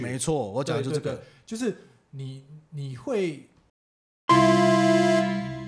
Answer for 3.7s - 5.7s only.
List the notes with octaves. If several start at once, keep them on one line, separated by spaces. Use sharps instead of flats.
C2 E4 F4 C6